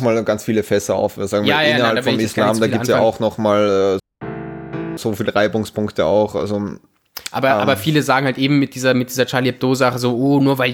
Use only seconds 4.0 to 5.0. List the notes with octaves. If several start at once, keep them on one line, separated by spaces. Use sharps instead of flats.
C#2 C3 E3 A3
C3 E3 A3